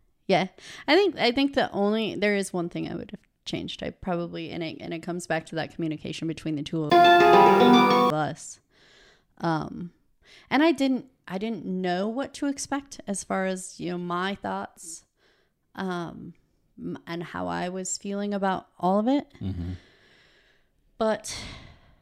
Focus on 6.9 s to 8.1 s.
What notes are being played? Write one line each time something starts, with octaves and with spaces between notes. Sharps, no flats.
F4
A5
G#4
G3
A#4
B3
D6
C#6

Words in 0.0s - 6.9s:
Yeah. I think I think the only there is one thing I would have changed. I probably and it and it comes back to that communication between the two of